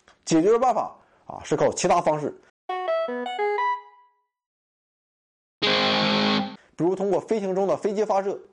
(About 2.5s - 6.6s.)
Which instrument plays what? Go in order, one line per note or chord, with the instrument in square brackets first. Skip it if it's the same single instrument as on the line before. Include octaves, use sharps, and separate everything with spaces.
[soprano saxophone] F#4
E5
B3
F#5
G#4
B5
[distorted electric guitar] G#3 C4